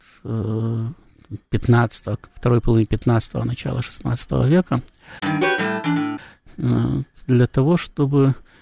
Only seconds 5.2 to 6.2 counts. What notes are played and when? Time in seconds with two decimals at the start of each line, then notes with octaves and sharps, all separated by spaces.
5.22 G2 D#3
5.41 F#4 G4 B4 C#5
5.58 A2 G3 A3
5.84 E3 D4
5.96 A2